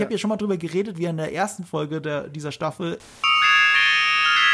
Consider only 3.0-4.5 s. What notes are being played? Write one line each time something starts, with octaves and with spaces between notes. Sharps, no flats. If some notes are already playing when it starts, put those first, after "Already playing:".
C#6 D#6 E6 C#7 D7 F7
F#6 G#6 A6 C7 E7 F7
C#6 A6 A#6 D7 D#7 G7
F6 E7 G7
E6 F#6 G#6 B6 C7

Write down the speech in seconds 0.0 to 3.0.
habe ja schon mal drüber geredet, wie er in der ersten Folge der, dieser Staffel